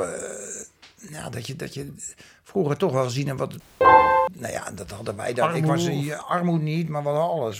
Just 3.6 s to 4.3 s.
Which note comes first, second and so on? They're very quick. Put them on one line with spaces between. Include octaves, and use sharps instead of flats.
C5 C6 A5